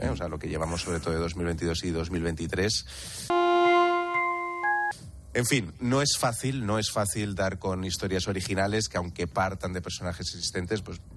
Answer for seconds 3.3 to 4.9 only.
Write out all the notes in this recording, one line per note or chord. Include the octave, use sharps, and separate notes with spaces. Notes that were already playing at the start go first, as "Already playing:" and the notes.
Already playing: F4 G#5
C6 C7
C6 C7
G#5 G#6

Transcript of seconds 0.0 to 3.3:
¿eh? O sea, lo que llevamos sobre todo de 2022 y 2023.